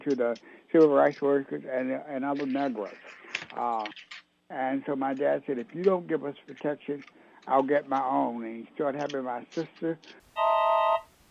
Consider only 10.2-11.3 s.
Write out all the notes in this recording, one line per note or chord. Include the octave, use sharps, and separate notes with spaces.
D#5 E5 A5 A#5 C6 D#6